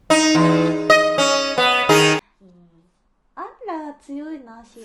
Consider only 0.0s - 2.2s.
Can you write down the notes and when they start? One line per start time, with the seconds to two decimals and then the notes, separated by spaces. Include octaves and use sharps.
0.10 D#4
0.35 E2
0.90 D#5
1.18 C#4
1.58 B3
1.89 D#3 D#4 G#4